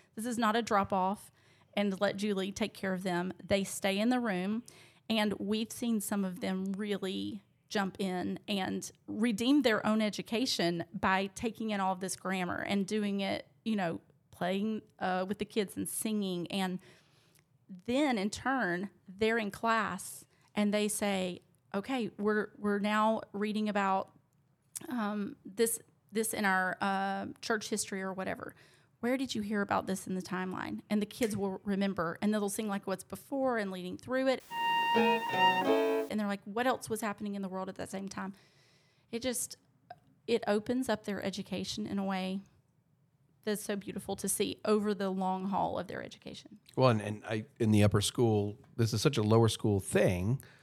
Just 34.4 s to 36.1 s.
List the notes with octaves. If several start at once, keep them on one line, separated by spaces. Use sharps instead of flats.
A#5
A3 A#4 G#5
C3 F#3 A#5
C#4 D#4 E4 A4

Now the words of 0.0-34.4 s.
This is not a drop off and let Julie take care of them. They stay in the room, and we've seen some of them really jump in and redeem their own education by taking in all of this grammar and doing it, you know, playing uh, with the kids and singing. And then in turn, they're in class and they say, okay, we're, we're now reading about um, this, this in our uh, church history or whatever. Where did you hear about this in the timeline? And the kids will remember and they'll sing like what's before and leading through it.